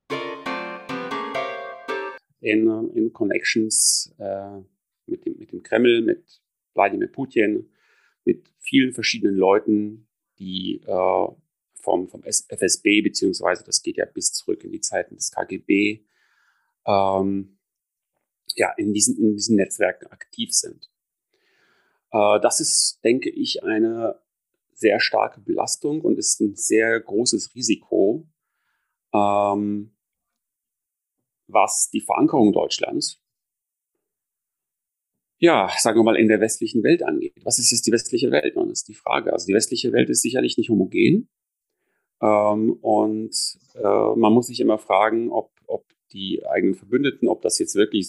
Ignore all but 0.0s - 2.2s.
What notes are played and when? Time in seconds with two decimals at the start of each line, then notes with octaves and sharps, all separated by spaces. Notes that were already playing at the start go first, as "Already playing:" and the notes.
0.10 C#4 F4 A4 A#4 D5 D#5
0.46 F#3 A3 C4 F4 C5 D5
0.89 F3 G3 B3 C4 B4
1.11 A3 A#3 C#4 G#4
1.34 G4 A#4 C5 C#5 E5 F5
1.88 D#4 G4 A4 C5 C#5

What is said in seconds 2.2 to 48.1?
in, in Connections äh, mit, dem, mit dem Kreml, mit Wladimir Putin, mit vielen verschiedenen Leuten, die äh, vom, vom FSB, beziehungsweise das geht ja bis zurück in die Zeiten des KGB, ähm, ja, in diesen, in diesen Netzwerken aktiv sind. Äh, das ist, denke ich, eine sehr starke Belastung und ist ein sehr großes Risiko, ähm, was die Verankerung Deutschlands, ja, sagen wir mal, in der westlichen Welt angeht. Was ist jetzt die westliche Welt? Das ist die Frage. Also die westliche Welt ist sicherlich nicht homogen. Ähm, und äh, man muss sich immer fragen, ob, ob die eigenen Verbündeten, ob das jetzt wirklich